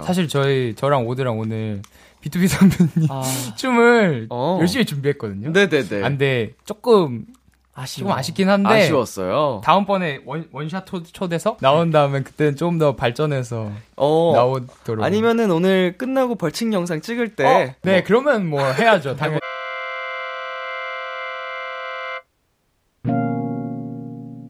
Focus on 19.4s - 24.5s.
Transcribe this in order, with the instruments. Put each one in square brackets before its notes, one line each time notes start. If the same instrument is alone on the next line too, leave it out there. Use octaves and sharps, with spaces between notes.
[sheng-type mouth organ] C5 E5 F5 D6 F#6
[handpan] B2 D#3 F3 A#3 C#4 F5